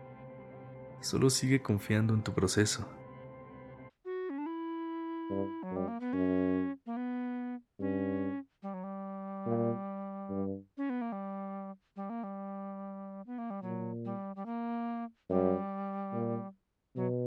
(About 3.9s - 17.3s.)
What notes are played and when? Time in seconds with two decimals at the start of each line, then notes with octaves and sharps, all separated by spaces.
4.05 F#4
4.30 C#4
4.38 D4
4.46 E4
5.30 G2
5.63 F#3
5.71 F#2 G3
5.88 A#3
6.00 B3
6.13 F#2 C#4
6.86 A#3
6.97 B3
7.80 G2 C#4
8.63 G3
8.74 F#3
8.84 G3
9.46 A#2
10.30 G2
10.77 C#4
10.90 B3
11.01 A#3
11.12 G3
11.96 G3
12.10 A#3
12.23 G3
13.27 B3
13.38 A#3
13.50 G3
13.62 A#2 F#3
14.05 G3
14.36 G3
14.46 A#3
15.30 F#2 G3
16.13 A#2
16.96 B2 F#3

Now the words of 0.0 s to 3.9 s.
Solo sigue confiando en tu proceso,